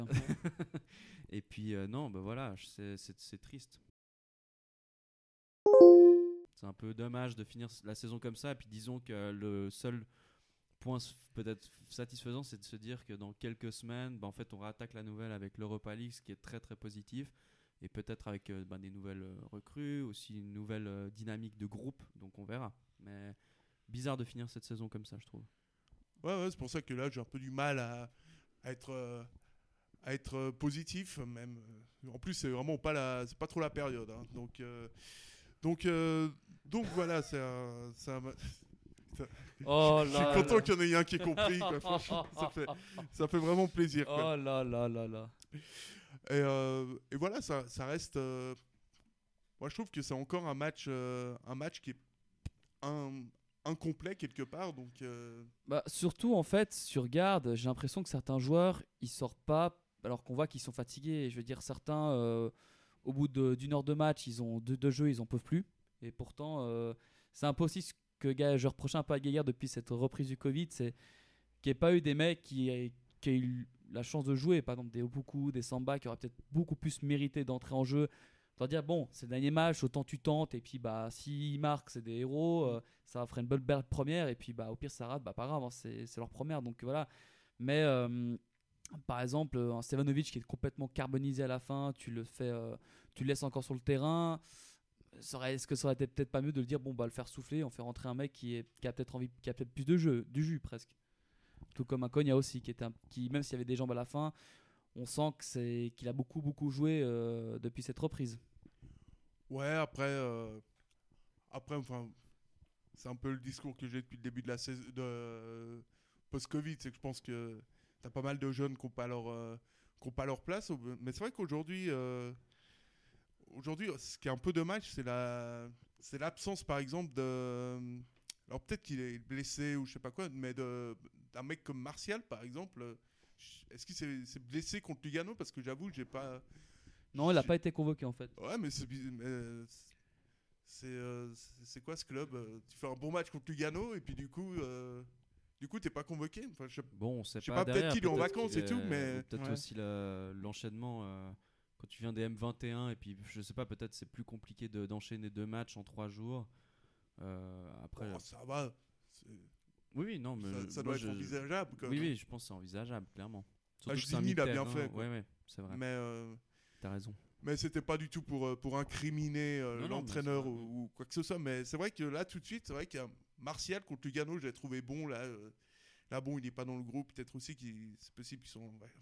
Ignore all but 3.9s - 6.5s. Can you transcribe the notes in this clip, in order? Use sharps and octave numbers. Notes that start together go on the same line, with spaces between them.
G#4
C5
F4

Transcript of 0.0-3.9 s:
hein. Et puis euh, non, bah voilà, c'est triste.